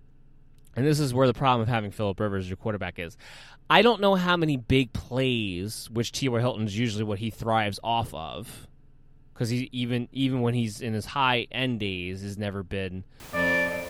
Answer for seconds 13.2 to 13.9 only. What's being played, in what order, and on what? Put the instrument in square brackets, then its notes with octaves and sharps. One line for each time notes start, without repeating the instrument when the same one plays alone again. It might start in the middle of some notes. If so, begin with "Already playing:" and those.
[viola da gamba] F2 F3 [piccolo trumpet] D5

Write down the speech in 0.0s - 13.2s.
and this is where the problem of having Philip Rivers as your quarterback is. I don't know how many big plays, which T.Y. Hilton is usually what he thrives off of because he even even when he's in his high end days has never been